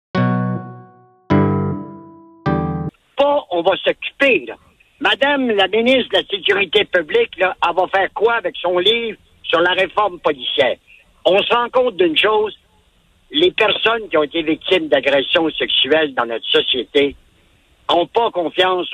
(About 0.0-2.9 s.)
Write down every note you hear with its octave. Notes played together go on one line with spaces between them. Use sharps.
B2 F#3 F#4
G2 D3 G3 E4
E2 D3 G3 G4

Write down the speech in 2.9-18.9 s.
Pas, on va s'occuper, là Madame la ministre de la Sécurité publique, là, elle va faire quoi avec son livre sur la réforme policière? On se rend compte d'une chose, les personnes qui ont été victimes d'agressions sexuelles dans notre société n'ont pas confiance